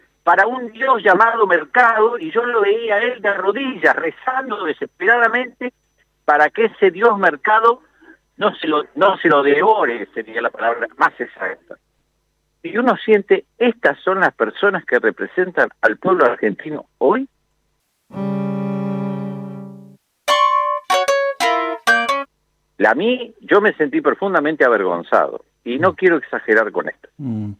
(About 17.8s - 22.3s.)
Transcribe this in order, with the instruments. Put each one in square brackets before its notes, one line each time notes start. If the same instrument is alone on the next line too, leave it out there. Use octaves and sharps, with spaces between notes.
[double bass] C#3 G3
[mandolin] D5 C6 C#6
F#4 A#4 C#5
C#5
E4 F4 A#4
A#3 D5 G6
C#4